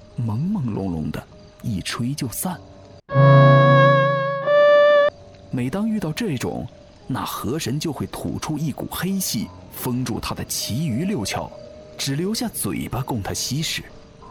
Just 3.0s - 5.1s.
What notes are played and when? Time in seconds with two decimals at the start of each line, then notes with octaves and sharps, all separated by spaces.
3.13 C#3 E3 B3 C#5
4.45 D5